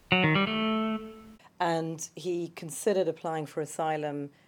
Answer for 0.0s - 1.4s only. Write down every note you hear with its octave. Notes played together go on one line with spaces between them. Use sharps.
F#3
D#3
G3
A3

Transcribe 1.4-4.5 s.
and he considered applying for asylum